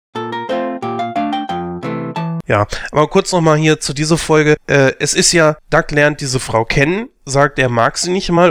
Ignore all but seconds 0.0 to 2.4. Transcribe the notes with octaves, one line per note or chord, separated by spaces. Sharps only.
A#2 A4
A#4
A3 C4 F4 C5
A#2 G4
F5
A3 D4 F5
G5
F2 G5
C3 E3 A3
E3 A5